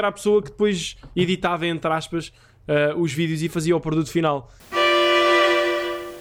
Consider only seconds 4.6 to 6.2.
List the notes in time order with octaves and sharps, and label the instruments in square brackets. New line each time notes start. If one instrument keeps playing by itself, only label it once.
[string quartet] F4 G4 B4 D5 E5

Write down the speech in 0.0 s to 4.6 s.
era a pessoa que depois editava, entre aspas, eh, os vídeos e fazia o produto final.